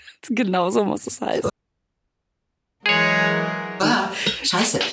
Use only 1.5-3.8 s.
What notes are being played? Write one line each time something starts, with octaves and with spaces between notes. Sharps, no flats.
E3 F#3 G#3 G#4 A#4 C#5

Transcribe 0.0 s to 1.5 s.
Genauso muss es heißen.